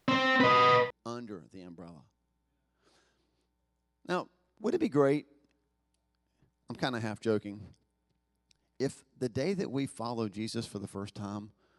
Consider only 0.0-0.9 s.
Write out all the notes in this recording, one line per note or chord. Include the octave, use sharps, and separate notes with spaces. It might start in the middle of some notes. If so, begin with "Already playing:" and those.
C4
B4 D#5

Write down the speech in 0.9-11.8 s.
under the umbrella. Now, would it be great? I'm kind of half joking. If the day that we follow Jesus for the first time,